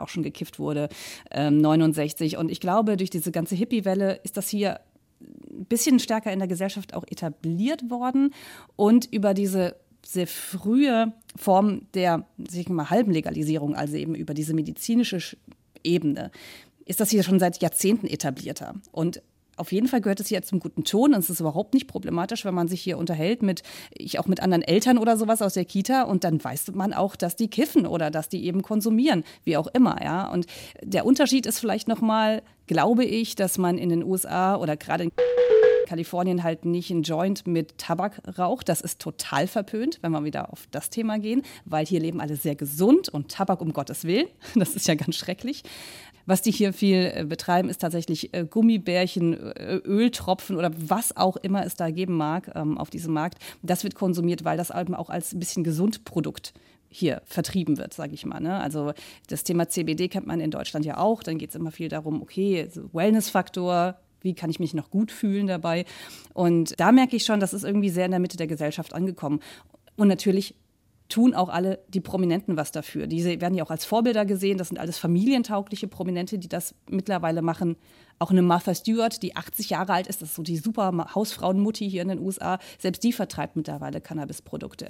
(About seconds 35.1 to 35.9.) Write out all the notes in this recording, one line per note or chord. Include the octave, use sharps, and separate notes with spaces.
B4
B4
A4
B4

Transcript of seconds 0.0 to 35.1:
auch schon gekifft wurde, ähm, 69. Und ich glaube, durch diese ganze Hippie-Welle ist das hier ein bisschen stärker in der Gesellschaft auch etabliert worden und über diese sehr frühe Form der sag mal, halben Legalisierung, also eben über diese medizinische Ebene, ist das hier schon seit Jahrzehnten etablierter. Und auf jeden Fall gehört es hier zum guten Ton und es ist überhaupt nicht problematisch, wenn man sich hier unterhält mit, ich auch mit anderen Eltern oder sowas aus der Kita und dann weiß man auch, dass die kiffen oder dass die eben konsumieren, wie auch immer, ja. Und der Unterschied ist vielleicht nochmal, glaube ich, dass man in den USA oder gerade in